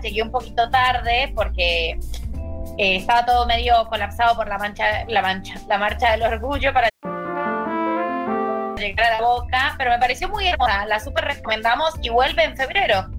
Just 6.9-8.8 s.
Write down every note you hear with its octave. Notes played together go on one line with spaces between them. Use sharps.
F3 D4
F4
D4
A3
A3 E4
C5
F4
C4
A3 G4
E5